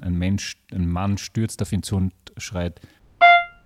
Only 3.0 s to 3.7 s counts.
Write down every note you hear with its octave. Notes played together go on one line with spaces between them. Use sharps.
F5